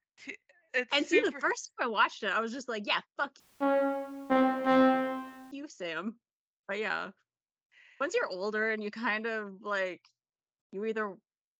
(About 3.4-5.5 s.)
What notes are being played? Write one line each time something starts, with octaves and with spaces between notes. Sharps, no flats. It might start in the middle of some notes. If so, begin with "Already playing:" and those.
C#4
C4
C4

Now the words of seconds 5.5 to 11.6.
you, Sam." But yeah, once you're older and you kind of like, you either